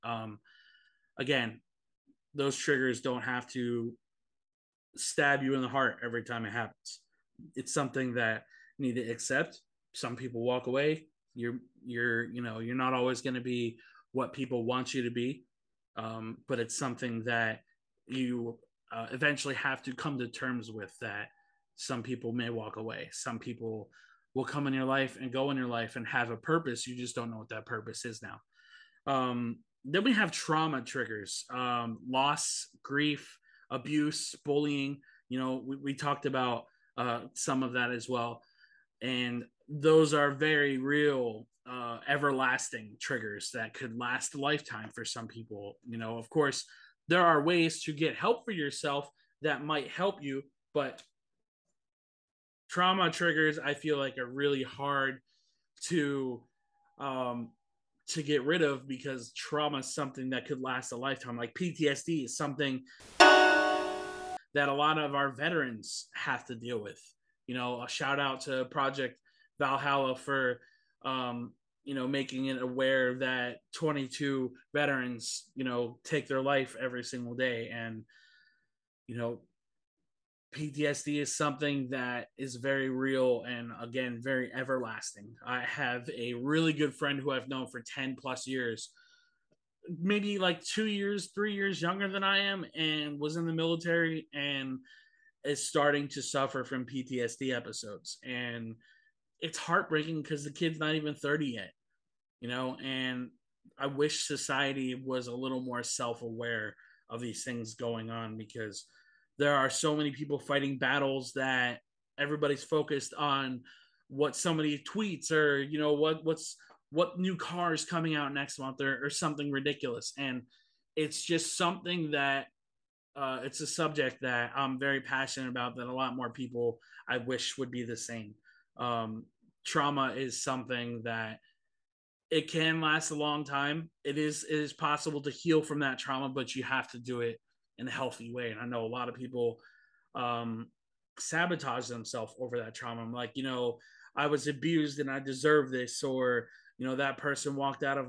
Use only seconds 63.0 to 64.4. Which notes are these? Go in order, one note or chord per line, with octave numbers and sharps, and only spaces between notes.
G#3 D4 D#4 F#4